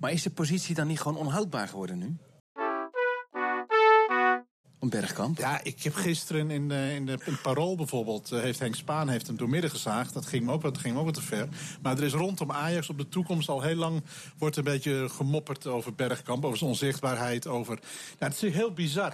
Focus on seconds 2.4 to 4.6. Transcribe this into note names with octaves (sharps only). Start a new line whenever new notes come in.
C#4 E4 G4 A4
B4
B3 D4 F#4
A4
B3 F#4